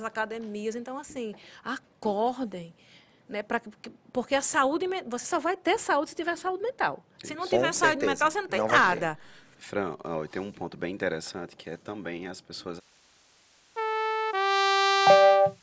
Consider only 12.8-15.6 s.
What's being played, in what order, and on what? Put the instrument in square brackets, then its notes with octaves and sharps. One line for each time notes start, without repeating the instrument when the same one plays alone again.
[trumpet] A4
G4
[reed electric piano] D5 G5